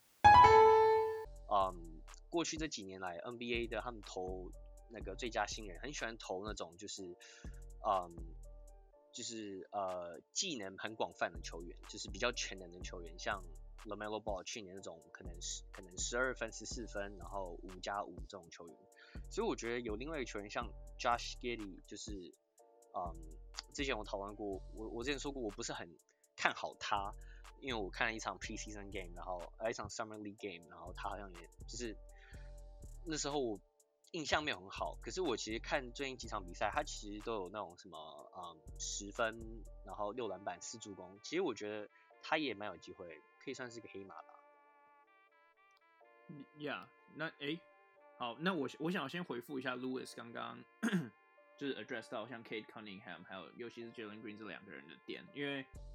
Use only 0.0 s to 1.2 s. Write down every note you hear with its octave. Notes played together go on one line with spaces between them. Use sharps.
G#5
B5
A4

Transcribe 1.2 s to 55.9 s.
嗯过去这几年来，NBA 的他们投 那个最佳新人，很喜欢投那种就是，嗯，就是呃技能很广泛的球员，就是比较全能的球员，像 LaMelo Ball 去年那种可能十可能十二分、十四分，然后五加五这种球员。所以我觉得有另外一个球员像 Josh Giddey，就是 嗯，之前我讨论过，我我之前说过，我不是很看好他。因为我看了一场 preseason game，然后呃一场 summer league game，然后他好像也就是 那时候我印象没有很好，可是我其实看最近几场比赛，他其实都有那种什么嗯十分，然后六篮板四助攻，其实我觉得他也蛮有机会，可以算是个黑马吧。Yeah，那诶，好，那我我想先回复一下 Louis 刚刚 就是 address 到像 Kate Cunningham 还有尤其是 Jalen Green 这两个人的点，因为。